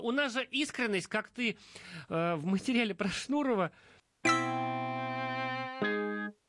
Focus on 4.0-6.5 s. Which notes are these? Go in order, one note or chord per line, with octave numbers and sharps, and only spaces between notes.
B2 C4 E4 G5 E6 B6 D7
G#3 D#4 G#4